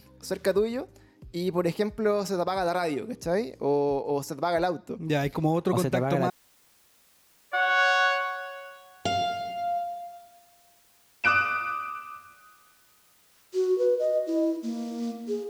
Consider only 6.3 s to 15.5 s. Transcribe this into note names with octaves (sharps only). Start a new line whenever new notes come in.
C#5 F#5
F5
D6 D#6 F#6 D7 E7
F#4
B4
D#5
E4
A#3
G#4